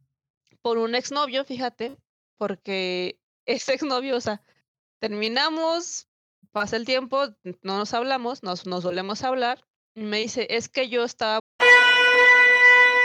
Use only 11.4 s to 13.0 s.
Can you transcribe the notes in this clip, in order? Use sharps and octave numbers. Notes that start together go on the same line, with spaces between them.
B4
B4